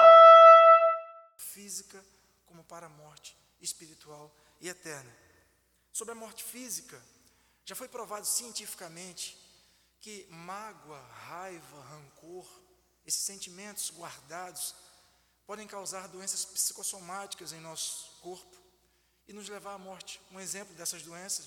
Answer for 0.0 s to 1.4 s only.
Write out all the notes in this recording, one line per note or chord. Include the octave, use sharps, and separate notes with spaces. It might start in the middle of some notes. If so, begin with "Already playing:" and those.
Already playing: E5